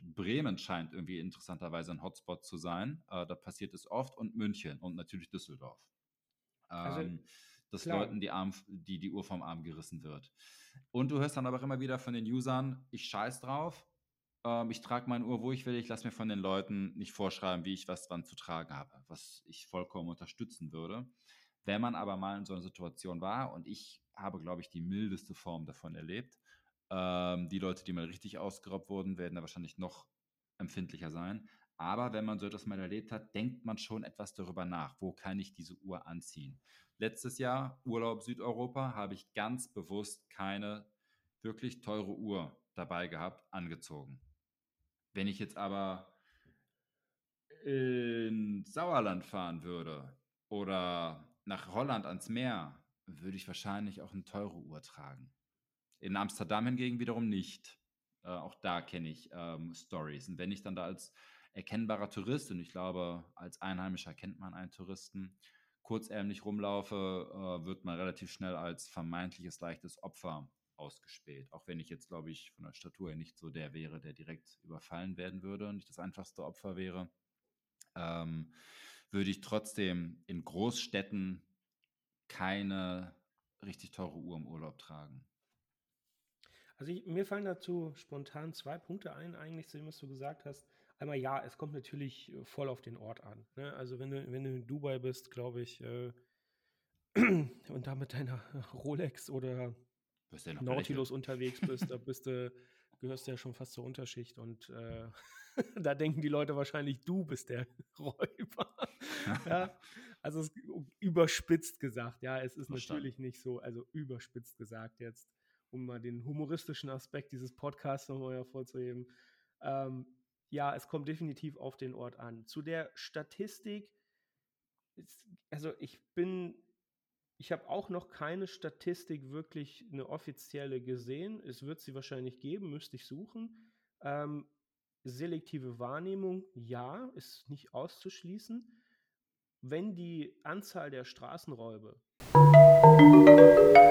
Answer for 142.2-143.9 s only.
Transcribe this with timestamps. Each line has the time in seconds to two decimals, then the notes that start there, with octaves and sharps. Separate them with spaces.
142.35 D3
142.54 E5
142.84 D#3
142.99 D4
143.13 F#4
143.27 D5
143.38 B4
143.57 G#4
143.75 F5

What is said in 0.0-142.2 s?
Bremen scheint irgendwie interessanterweise ein Hotspot zu sein. Äh, da passiert es oft und München und natürlich Düsseldorf. Also, ähm, dass klar. Leuten die, Arm, die, die Uhr vom Arm gerissen wird. Und du hörst dann aber immer wieder von den Usern, ich scheiß drauf, ähm, ich trage meine Uhr, wo ich will, ich lasse mir von den Leuten nicht vorschreiben, wie ich was wann zu tragen habe, was ich vollkommen unterstützen würde. Wenn man aber mal in so einer Situation war, und ich habe, glaube ich, die mildeste Form davon erlebt, ähm, die Leute, die mal richtig ausgeraubt wurden, werden da wahrscheinlich noch empfindlicher sein. Aber wenn man so etwas mal erlebt hat, denkt man schon etwas darüber nach, wo kann ich diese Uhr anziehen. Letztes Jahr, Urlaub Südeuropa, habe ich ganz bewusst keine wirklich teure Uhr dabei gehabt, angezogen. Wenn ich jetzt aber in Sauerland fahren würde oder nach Holland ans Meer würde ich wahrscheinlich auch eine teure Uhr tragen. In Amsterdam hingegen wiederum nicht. Äh, auch da kenne ich ähm, Stories. Und wenn ich dann da als erkennbarer Tourist, und ich glaube, als Einheimischer kennt man einen Touristen, kurzärmlich rumlaufe, äh, wird man relativ schnell als vermeintliches leichtes Opfer ausgespäht. Auch wenn ich jetzt, glaube ich, von der Statur her nicht so der wäre, der direkt überfallen werden würde und nicht das einfachste Opfer wäre, ähm, würde ich trotzdem in Großstädten keine richtig teure Uhr im Urlaub tragen. Also ich, mir fallen dazu spontan zwei Punkte ein, eigentlich zu dem, was du gesagt hast. Einmal ja, es kommt natürlich äh, voll auf den Ort an. Ne? Also wenn du, wenn du in Dubai bist, glaube ich, äh, und da mit deiner Rolex oder ja Nautilus unterwegs bist, da bist du, gehörst du ja schon fast zur Unterschicht und äh, da denken die Leute wahrscheinlich, du bist der Räuber. ja, also es, überspitzt gesagt, ja, es ist Verstanden. natürlich nicht so, also überspitzt gesagt jetzt, um mal den humoristischen Aspekt dieses Podcasts nochmal hervorzuheben. Ähm, ja, es kommt definitiv auf den Ort an. Zu der Statistik, ist, also ich bin, ich habe auch noch keine Statistik wirklich eine offizielle gesehen. Es wird sie wahrscheinlich geben, müsste ich suchen. Ähm, selektive Wahrnehmung, ja, ist nicht auszuschließen. Wenn die Anzahl der Straßenräube